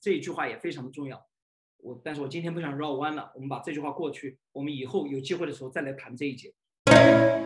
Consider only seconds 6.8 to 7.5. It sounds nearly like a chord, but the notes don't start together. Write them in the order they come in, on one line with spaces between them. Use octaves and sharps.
C#4 D#4 E4